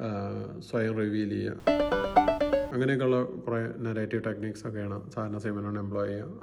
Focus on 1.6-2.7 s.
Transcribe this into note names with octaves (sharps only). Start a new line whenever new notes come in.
D4 E5
D5
G3 B4
D5
D4 F#5
E5
D4 D5
C#5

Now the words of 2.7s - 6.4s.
അങ്ങനെയൊക്കെയുള്ള കുറേ നെറേറ്റീവ് ടെക്നിക്സൊക്കെയാണ് സാധാരണ സിമനോൺ എംപ്ലോയ് ചെയ്യുക.